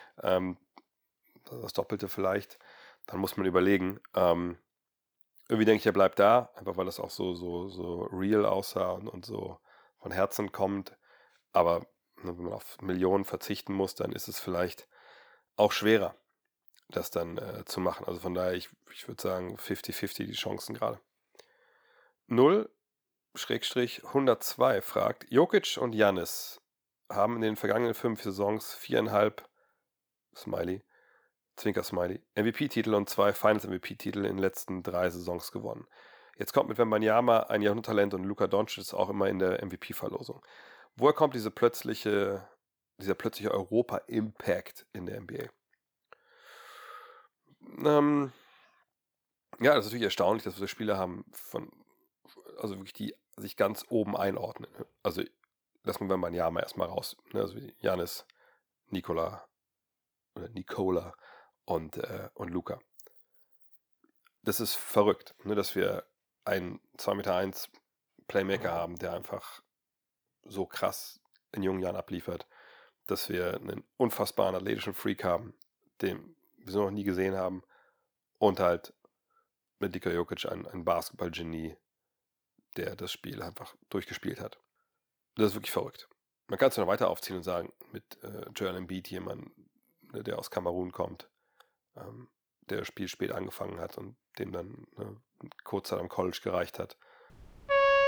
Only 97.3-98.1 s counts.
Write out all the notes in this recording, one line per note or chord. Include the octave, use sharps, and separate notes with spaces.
C#5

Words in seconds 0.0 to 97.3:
ähm, das Doppelte vielleicht, dann muss man überlegen, ähm, irgendwie denke ich, er bleibt da, einfach weil das auch so, so, so real aussah und, und so von Herzen kommt. Aber ne, wenn man auf Millionen verzichten muss, dann ist es vielleicht auch schwerer, das dann äh, zu machen. Also von daher, ich, ich würde sagen, 50-50 die Chancen gerade. 0 Schrägstrich 102 fragt, Jokic und Janis haben in den vergangenen fünf Saisons viereinhalb Smiley, Zwinker Smiley, MVP-Titel und zwei Finals-MVP-Titel in den letzten drei Saisons gewonnen. Jetzt kommt mit Wembanyama ein Jahrhunderttalent und Luka Doncic ist auch immer in der MVP-Verlosung. Woher kommt diese plötzliche, dieser plötzliche Europa-Impact in der NBA? Ähm, ja, das ist natürlich erstaunlich, dass wir Spieler haben von, also wirklich die sich ganz oben einordnen. Also lassen wir mal Jama erstmal raus. Ne? Also Janis, Nikola oder Nicola und, äh, und Luca. Das ist verrückt, ne? dass wir einen 2,1 Meter eins Playmaker haben, der einfach so krass in jungen Jahren abliefert, dass wir einen unfassbaren athletischen Freak haben, den wir noch nie gesehen haben und halt mit Dika Jokic ein, ein Basketball-Genie, der das Spiel einfach durchgespielt hat. Das ist wirklich verrückt. Man kann es noch weiter aufziehen und sagen, mit äh, Joel Embiid jemand, ne, der aus Kamerun kommt, ähm, der das Spiel spät angefangen hat und dem dann ne, kurz Zeit am College gereicht hat,